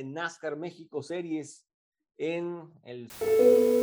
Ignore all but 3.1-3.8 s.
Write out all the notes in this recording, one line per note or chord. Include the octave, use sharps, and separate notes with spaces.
A4
B3